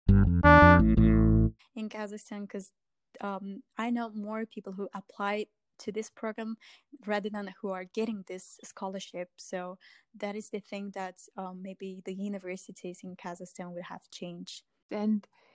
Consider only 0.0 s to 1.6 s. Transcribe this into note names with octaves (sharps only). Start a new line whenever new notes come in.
G1 G2
F2
E2 D4
F2
A1 A2
A1 A2